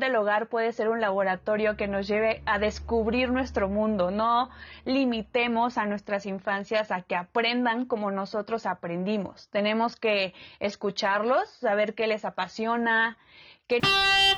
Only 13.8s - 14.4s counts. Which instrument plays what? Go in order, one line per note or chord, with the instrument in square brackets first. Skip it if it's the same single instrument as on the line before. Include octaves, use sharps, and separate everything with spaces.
[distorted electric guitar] G4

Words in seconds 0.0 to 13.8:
del hogar puede ser un laboratorio que nos lleve a descubrir nuestro mundo. No limitemos a nuestras infancias a que aprendan como nosotros aprendimos. Tenemos que escucharlos, saber qué les apasiona, qué